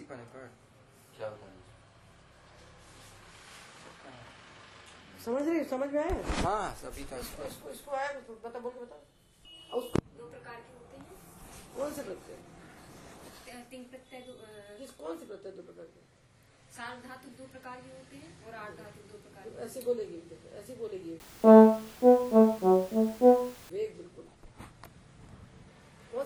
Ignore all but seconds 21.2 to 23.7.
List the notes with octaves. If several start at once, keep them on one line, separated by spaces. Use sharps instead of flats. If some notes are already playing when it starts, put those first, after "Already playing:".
A3
B3
A3
F#3
A3
B3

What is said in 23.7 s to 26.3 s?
वेग बिल्कुल। कौन